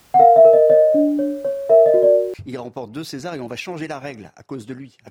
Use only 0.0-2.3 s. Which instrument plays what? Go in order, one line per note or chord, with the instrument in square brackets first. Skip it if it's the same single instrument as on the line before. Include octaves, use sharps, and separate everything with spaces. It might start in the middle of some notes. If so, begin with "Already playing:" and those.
[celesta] F#5
A#4 F5
E5
A#4
D#5
C#5 D#5
D4
C#5
C#5
A#4 E5
D#5
F#4
D5